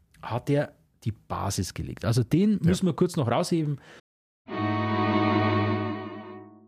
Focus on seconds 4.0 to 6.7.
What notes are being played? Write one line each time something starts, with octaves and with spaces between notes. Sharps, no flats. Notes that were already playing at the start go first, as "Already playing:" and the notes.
G#2 A3 D#4 E4 F#4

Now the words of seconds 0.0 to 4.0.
hat er die Basis gelegt. Also den müssen wir kurz noch rausheben.